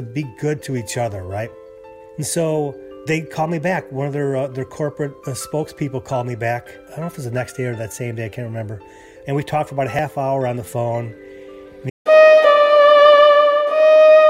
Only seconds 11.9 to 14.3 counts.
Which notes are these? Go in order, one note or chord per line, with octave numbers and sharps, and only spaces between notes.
D#5
D5
D#5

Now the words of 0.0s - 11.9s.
be good to each other right and so they called me back. One of their uh, their corporate uh, spokespeople called me back. I don't know if it was the next day or that same day i can't remember. And we talked for about a half hour on the phone. And